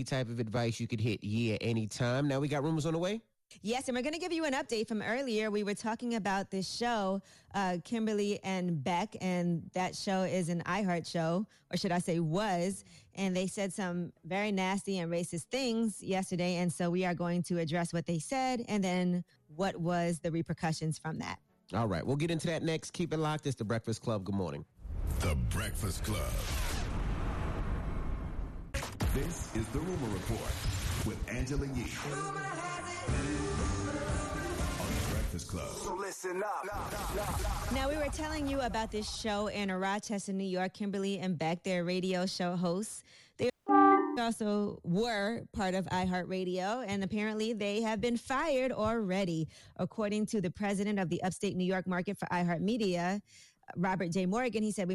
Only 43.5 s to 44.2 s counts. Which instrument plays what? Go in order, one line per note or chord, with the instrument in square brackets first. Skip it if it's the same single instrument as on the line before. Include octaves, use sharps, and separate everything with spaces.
[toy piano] D4 [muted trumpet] G4
[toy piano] F#4
E4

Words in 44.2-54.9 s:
also were part of iHeartRadio, and apparently they have been fired already. According to the president of the upstate New York market for iHeartMedia, Robert J. Morgan, he said, We